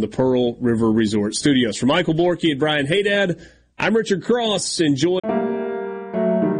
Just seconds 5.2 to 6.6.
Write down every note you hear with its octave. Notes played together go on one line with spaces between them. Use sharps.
A3
G3 A#3
F#3 A3
D#3 G3